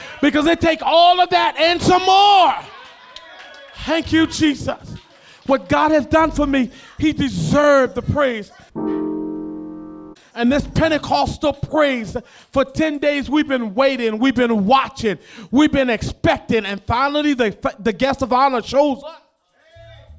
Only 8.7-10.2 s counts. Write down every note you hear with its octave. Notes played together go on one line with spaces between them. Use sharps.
F3 A3 D#4 G4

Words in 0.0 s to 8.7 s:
Because it take all of that and some more. Thank you, Jesus. What God has done for me, He deserved the praise.